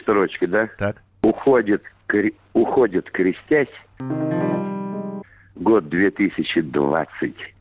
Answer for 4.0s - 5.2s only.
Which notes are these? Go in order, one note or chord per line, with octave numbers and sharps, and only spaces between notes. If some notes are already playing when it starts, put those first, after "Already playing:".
Already playing: C3
D#3
D#3
F3
G3
G3
G#3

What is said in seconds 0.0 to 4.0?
строчки, да? Так. Уходит, кре- уходит крестясь